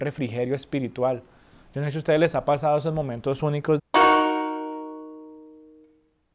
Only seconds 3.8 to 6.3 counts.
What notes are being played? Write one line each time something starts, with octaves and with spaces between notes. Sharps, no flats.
D#4 F#4 A#4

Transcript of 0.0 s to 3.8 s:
refrigerio espiritual. Yo no sé si a ustedes les ha pasado esos momentos únicos